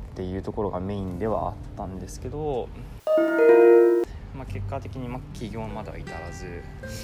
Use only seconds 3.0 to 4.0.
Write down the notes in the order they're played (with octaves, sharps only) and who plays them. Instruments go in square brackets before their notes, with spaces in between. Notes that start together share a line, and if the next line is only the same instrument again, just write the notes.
[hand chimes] D#5
E4
E4
A#4
F4